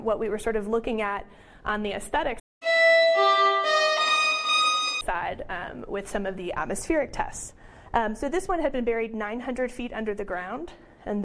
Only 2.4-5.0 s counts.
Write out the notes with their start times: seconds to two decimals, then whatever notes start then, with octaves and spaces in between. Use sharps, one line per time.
2.64 E5
3.16 G4
3.65 D#5
3.98 D#6
4.45 D#6